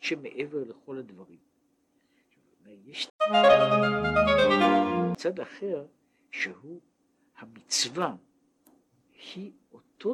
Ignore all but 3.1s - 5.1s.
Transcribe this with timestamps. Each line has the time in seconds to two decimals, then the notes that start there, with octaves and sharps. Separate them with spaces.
3.19 D#5
3.26 G#3
3.34 F5
3.44 C#5
3.49 C3 D#5
3.60 D#5
3.71 G#3 D#5
3.83 F5
3.94 D#2
4.04 F5
4.16 G#3 D#5
4.27 C#5
4.39 G2 C5
4.50 G4
4.61 A#3 F4
4.72 F4
4.84 F2 F4